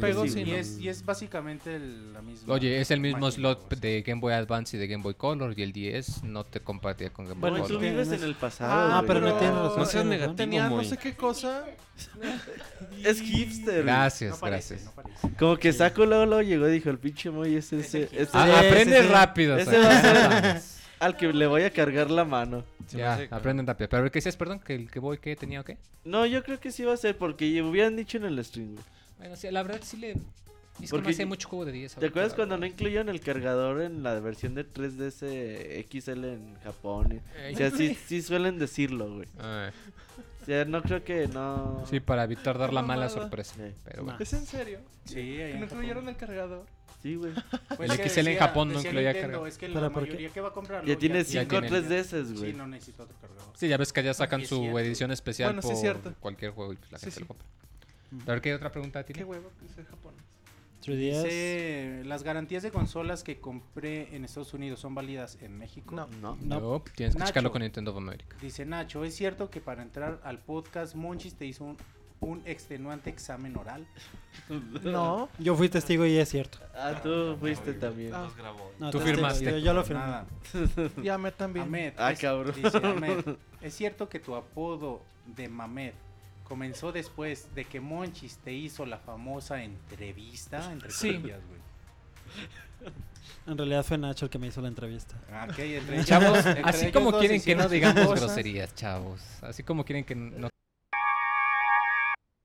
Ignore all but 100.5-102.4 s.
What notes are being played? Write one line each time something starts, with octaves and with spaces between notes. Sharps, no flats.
G#5 A#5 C#6 D6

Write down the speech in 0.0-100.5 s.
que sí. sí, Y es, y es básicamente el- la misma. Oye, es el mismo máquina, slot de Game Boy Advance y de Game Boy Color y el 10 no te compartía con Game Boy Bueno, tú Color. vives en el pasado. Ah, güey. pero no pero- tiene razón. No seas negativo. Tenía no sé qué cosa. Es hipster. Gracias, No parece, gracias. no parece. Como que Saco luego, luego llegó y dijo, el pinche Moy es ese, Ah, aprende rápido. Ese va a ser- al que le voy a cargar la mano. Se Ya, hace- aprenden rápido. Pero ¿qué decías, perdón? ¿Que el que voy, qué tenía o qué? No, yo creo que sí va a ser porque hubieran dicho en el stream, güey. Bueno, sí, la verdad sí le... Es que Porque no hace mucho juego de 10. ¿Te acuerdas cuando no incluyeron el cargador en la versión de 3DS XL en Japón? Eh, O sea, sí, sí suelen decirlo, güey. O sea, no creo que no... sí, para evitar dar la mala sorpresa. Sí. Pero bueno. ¿Es en serio? Sí, ahí Que no incluyeron el cargador. Sí, güey. Pues El que XL en Japón no incluía cargador. Es que ¿Pero la mayoría que va a comprarlo Ya tiene ya 5 tiene- 3DS, Sí, güey. no necesito otro cargador. Sí, ya ves que ya sacan Es su cierto. edición especial Bueno, sí, por es cierto. cualquier juego y la Sí, gente sí. lo compra. A ver, ¿qué otra pregunta tiene? Qué huevo que sea japonés. 3DS. Dice, las garantías de consolas que compré en Estados Unidos son válidas en México. No. No. No. No, tienes que Nacho. checarlo con Nintendo of America. Dice Nacho, ¿es cierto que para entrar al podcast Monchis te hizo un, un extenuante examen oral? No. Yo fui testigo y es cierto. Ah, tú fuiste también. Ah. Nos grabó. No, Tú firmaste. Yo, yo lo firmé. Nada. Y a Met también. Ahmed, Ah, es- cabrón. dice Ahmed, ¿es cierto que tu apodo de Mamed comenzó después de que Monchis te hizo la famosa entrevista? Entre Sí. comillas, güey. En realidad fue Nacho el que me hizo la entrevista. Ah, ok, entre Chavos, entre así como quieren que no digamos cosas. groserías, chavos. Así como quieren que no